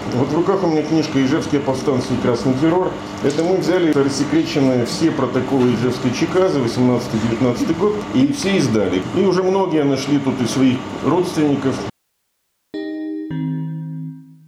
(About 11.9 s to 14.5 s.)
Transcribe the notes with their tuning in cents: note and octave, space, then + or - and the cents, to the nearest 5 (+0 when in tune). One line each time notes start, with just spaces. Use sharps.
D#4 +0 G4 +30
D#3 +35 C4 +0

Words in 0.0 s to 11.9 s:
Вот в руках у меня книжка «Ижевские повстанцы и красный террор». Это мы взяли рассекреченные все протоколы Ижевской за 18-19 год и все издали. И уже многие нашли тут и своих родственников